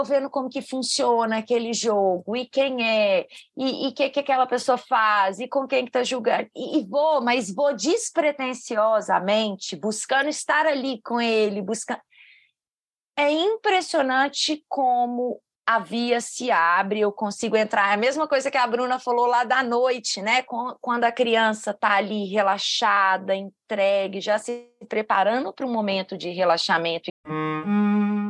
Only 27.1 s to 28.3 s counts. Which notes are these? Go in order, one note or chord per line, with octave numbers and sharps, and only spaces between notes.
D#3
G#3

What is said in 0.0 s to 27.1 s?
vendo como que funciona aquele jogo, e quem é, e o que, que aquela pessoa faz, e com quem está julgando, e, e vou, mas vou despretensiosamente, buscando estar ali com ele, buscando. É impressionante como a via se abre, eu consigo entrar. É a mesma coisa que a Bruna falou lá da noite, né? Quando a criança está ali relaxada, entregue, já se preparando para um momento de relaxamento